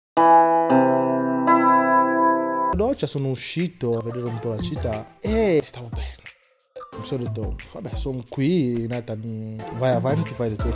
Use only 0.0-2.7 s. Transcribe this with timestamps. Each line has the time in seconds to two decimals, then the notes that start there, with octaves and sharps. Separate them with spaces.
0.17 E3
0.70 C3
1.47 E4